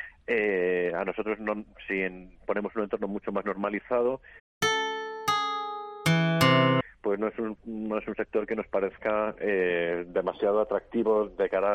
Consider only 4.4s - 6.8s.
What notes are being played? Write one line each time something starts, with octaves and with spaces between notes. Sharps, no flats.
A4
G#4
E3
C3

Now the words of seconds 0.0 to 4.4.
Eh, a nosotros, no, si ponemos un entorno mucho más normalizado,